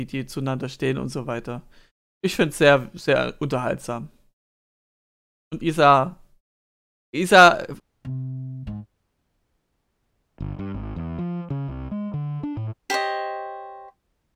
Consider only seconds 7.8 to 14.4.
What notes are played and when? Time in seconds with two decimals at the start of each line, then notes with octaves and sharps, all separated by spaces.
8.05 C3
8.67 G#2
10.40 G1
10.59 G2
10.74 G#1
10.96 E2
11.18 F3
11.50 C#3
11.68 C2
11.91 G#3
12.14 D3
12.43 D4
12.57 A2
12.90 G4 C5 C#5 D#5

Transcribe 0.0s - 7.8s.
wie die zueinander stehen und so weiter. Ich finde es sehr, sehr unterhaltsam. Und Isa, Isa,